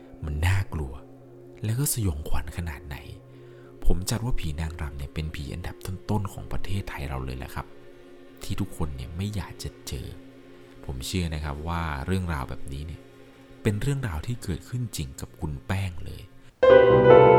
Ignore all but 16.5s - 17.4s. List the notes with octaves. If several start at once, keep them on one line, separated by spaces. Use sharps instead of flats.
C5
B2 G4 B4
C2
B4
C2 F4 A4